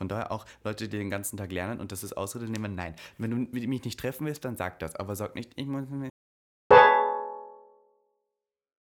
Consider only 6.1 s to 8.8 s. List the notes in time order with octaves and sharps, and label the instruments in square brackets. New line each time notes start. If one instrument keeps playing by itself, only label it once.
[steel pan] G#4 B4 C#5 A5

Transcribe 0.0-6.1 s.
Von daher auch Leute, die den ganzen Tag lernen und das ist Ausrede nehmen, nein. Wenn du mich nicht treffen willst, dann sag das. Aber sag nicht, ich muss mich...